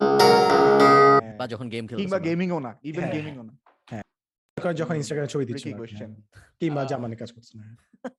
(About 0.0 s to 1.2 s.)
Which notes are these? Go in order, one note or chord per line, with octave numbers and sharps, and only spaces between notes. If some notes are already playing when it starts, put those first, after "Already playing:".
Already playing: C#2
F#3 A#4
C#2
C#3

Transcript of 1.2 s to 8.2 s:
বা যখন গেম খেলতেছো কিংবা? গেমিংও না ইভেন গেমিংও না। যখন ইনস্টাগ্রামে ছবি দিচ্ছ Tricky না আর কি, question. হ্যাঁ। কিংবা আহ, কাজ করছ